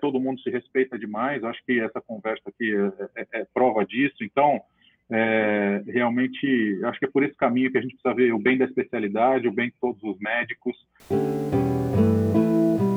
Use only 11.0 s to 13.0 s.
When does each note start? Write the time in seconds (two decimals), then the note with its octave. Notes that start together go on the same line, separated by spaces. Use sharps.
11.10 D3 A3 C#4 G4
11.52 E2 B2 G3 C#4 G4
11.93 G2 E3 A3
12.34 E3 A3 E4
12.78 B2 G3